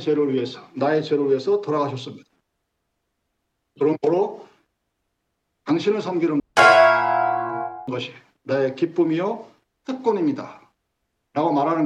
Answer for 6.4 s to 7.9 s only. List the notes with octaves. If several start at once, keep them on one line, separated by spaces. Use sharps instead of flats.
A#2 E4 C#5 F5 F#5 G#5